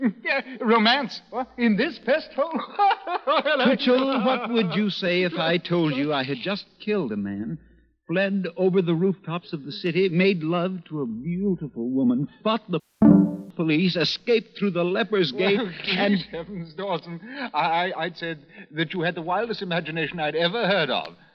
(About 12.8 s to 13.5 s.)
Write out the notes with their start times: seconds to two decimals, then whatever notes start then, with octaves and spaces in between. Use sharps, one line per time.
13.02 A3
13.05 D4
13.08 F3
13.11 G3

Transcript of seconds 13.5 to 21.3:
police, escaped through the leper's gate, Well, and. heavens, Dawson. I, I, I'd said that you had the wildest imagination I'd ever heard of.